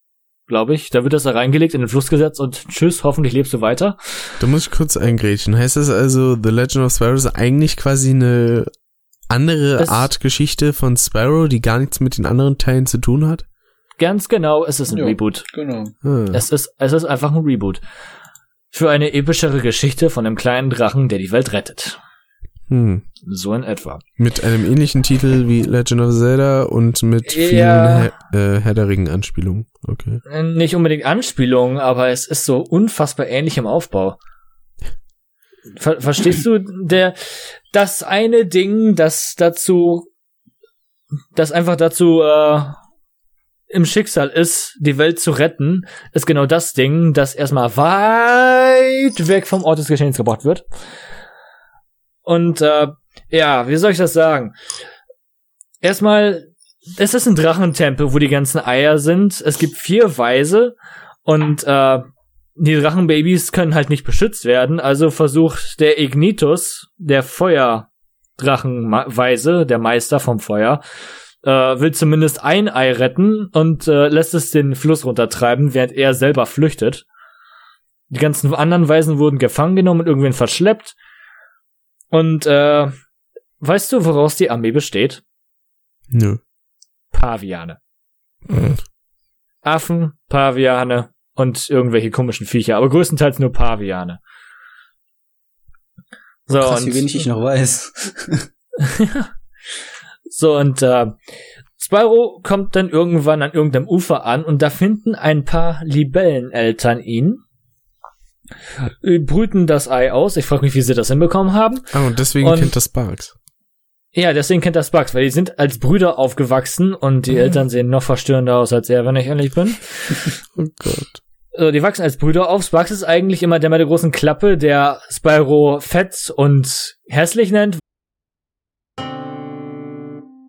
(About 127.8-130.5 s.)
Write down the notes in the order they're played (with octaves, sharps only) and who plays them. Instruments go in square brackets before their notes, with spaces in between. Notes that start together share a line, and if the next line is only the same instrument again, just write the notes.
[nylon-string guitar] B2 D3 [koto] C4